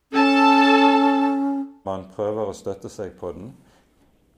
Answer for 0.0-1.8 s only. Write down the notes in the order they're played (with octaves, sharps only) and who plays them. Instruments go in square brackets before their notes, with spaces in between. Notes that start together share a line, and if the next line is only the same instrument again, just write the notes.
[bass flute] C#4 [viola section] A4 A5